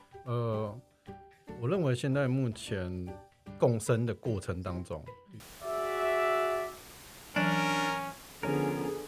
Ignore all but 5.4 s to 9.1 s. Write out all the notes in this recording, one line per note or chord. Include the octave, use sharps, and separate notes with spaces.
F#4 G#4 D5 E5
E3 F#3 C#4 D4 A#4 D5
D3 F3 B3 C#4 G#4 A#4